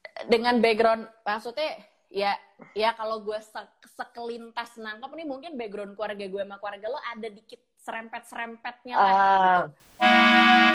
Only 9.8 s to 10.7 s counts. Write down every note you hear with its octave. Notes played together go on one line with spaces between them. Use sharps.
G#3 A#3 E4 F#5